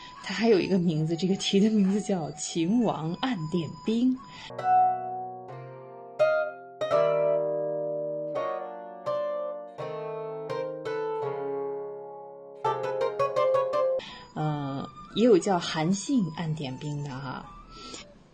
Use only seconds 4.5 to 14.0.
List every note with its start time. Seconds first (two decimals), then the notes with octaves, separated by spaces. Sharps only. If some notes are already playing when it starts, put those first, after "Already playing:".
Already playing: B2 F#3 A#3
4.59 E5 F#5
5.48 C3 F3 A#3
6.19 D#5 F5
6.81 D#5
6.91 D#3 G3 A#3 D5 E5
8.35 F#3 A#3 D4 F4 C#5 D#5
9.06 C5 D5
9.78 D#3 F#3 A3 C4
10.50 A#4 C5
10.85 A4 B4
11.22 C#3 F3 G#3 C#4
12.64 C3 F3 G#3 G4 A4
12.83 A4 B4
13.01 A#4 C5
13.19 B4 C#5
13.36 C5 D5
13.54 B4 C#5
13.73 C5 D5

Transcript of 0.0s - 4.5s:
它还有一个名字，这个题的名字叫秦王暗点兵，